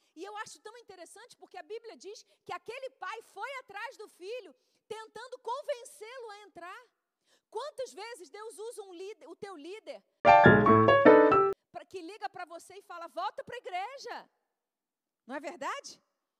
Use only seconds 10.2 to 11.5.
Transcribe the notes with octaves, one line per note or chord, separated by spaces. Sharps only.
D5 F5 G5 A5
B1 G#3 F6 G#6 A6
A2 E4 C#6
C#5
D4 D#4 A4 B4
G4 E6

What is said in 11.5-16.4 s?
pra, que liga para você e fala: volta para a igreja? Não é verdade?